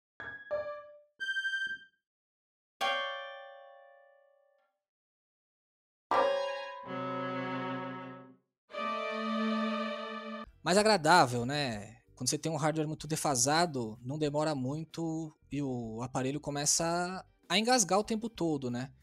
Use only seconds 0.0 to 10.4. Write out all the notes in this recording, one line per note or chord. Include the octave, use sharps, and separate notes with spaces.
G#6
D5
G6
C#5 D5 F5 G5
G4 A#4 C5 C#5 G5 G#5 A#5 B5
C3 F#3 G#3
A3 D5 D#5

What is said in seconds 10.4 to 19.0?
mais agradável, né? Quando você tem um hardware muito defasado, não demora muito e o aparelho começa a engasgar o tempo todo, né?